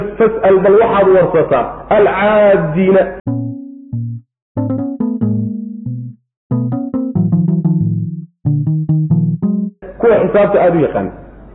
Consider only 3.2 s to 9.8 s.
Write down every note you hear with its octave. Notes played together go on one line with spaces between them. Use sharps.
A#2 B3 C#4
A#2
A2 C4 D4
C4
B3 C#4
A3 B3
A2 G#3 A#3
B2
B2 A3 B3
B3 C#4
A#3 C4
A2 E3 F#3
D#3 F3
E3 F#3
D#3 F3
A2
A#2 D3
D#3
D#3
A#2 D#3 F3
F#3 G#3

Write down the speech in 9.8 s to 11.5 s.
kuwa xisaabta aada u yaqaana